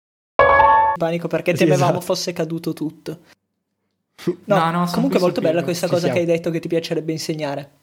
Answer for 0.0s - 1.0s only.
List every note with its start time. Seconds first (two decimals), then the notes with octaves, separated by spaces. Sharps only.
0.39 C#5
0.49 C#6
0.59 A5